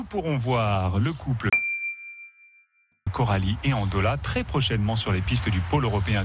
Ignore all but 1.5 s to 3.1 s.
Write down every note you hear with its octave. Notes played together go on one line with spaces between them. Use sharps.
D7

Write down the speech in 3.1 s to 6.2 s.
Coralie et Andola très prochainement sur les pistes du pôle européen